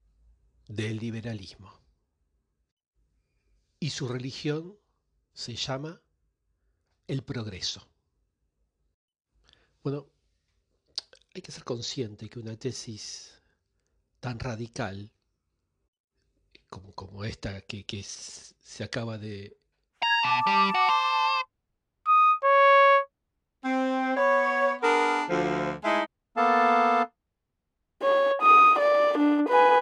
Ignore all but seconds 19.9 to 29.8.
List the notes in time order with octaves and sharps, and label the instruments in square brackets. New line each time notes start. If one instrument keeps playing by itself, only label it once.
[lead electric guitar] A#5 [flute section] G#6
[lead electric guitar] B2 [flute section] A5 D6
[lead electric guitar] G3
F#4
C5
[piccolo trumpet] D#6
C#5
[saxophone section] C4
B3 C#5
B3 D4 G#4 A#4
D2 F3
G#3 A3 D#4 E4 E5
[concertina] A#3 B3 A4 F5 A5
[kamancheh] C#5
D#6
D5
D4
B4 G#5